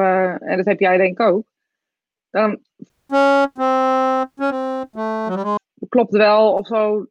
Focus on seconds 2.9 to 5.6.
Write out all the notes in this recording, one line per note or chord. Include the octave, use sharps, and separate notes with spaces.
C#4
C4
C#4
C4
A3
F#3
G3
G#3